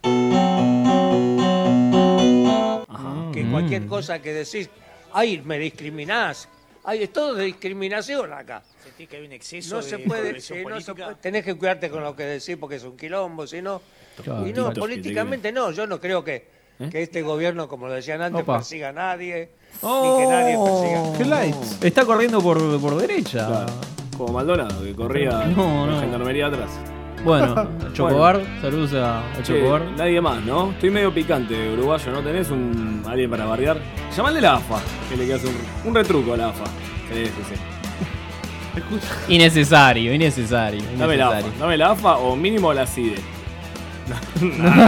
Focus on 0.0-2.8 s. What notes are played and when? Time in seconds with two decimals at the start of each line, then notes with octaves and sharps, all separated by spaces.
0.04 B2 A4
0.31 F#3 C4
0.57 B2
0.85 F#3 C4
1.11 B2
1.38 F#3 C4
1.65 B2
1.92 F#3 C4
2.18 B2 B4
2.45 A3 C4